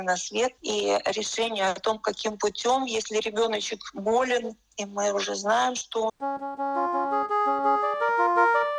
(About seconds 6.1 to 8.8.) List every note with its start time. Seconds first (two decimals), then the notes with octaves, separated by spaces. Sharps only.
6.21 C#4
6.40 C#4
6.58 C#4
6.75 F4
6.93 C#4
7.12 G#4
7.30 G#4
7.46 C#4
7.64 G#4
7.83 D5
8.01 A#4
8.18 F4
8.37 A#4
8.54 D5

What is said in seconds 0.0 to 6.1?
на свет. И решение о том, каким путем, если ребеночек болен, и мы уже знаем, что у